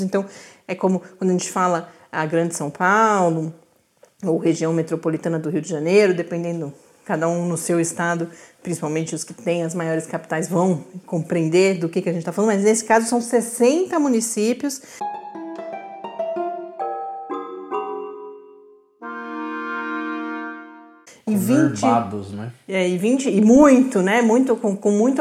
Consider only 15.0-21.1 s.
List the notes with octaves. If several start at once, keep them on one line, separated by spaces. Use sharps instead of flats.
G#5
A5
E4
E5
G5
A#5
E5
F4
A#4 D5 G5
D4 F#4 A#4 D#6
C#4 F#4 G#4 B5 D#6
A#3 D#4 F4